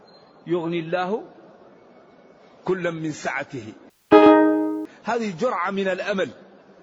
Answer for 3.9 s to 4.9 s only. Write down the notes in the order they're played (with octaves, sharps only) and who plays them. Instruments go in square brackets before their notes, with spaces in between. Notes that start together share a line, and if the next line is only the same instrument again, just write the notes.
[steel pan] D#4 [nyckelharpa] G#4
[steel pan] D#4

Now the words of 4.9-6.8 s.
هذه جرعة من الأمل.